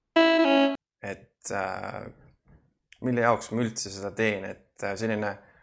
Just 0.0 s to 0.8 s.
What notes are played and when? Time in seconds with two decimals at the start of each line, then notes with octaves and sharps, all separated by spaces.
0.16 E4
0.39 E4
0.45 C#4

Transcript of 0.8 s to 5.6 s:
et äh, mille jaoks ma üldse seda teen, et äh, selline